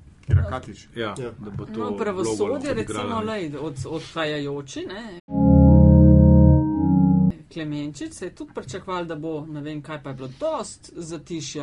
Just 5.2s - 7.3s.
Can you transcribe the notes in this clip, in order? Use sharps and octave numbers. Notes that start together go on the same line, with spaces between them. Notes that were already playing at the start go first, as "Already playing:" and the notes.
D#2 C#3 F3 G#3 C#4
D#4
D#4
F2 D#3 F#3 C#4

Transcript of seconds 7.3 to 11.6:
Klemenčič, se je tudi pričakoval, da bo, ne vem, kaj pa je bilo, dost zatišja